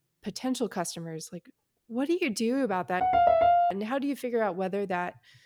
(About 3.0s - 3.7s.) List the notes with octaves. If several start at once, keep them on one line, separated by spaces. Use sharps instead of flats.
F#5
F5
E5
F5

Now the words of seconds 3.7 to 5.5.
And how do you figure out whether that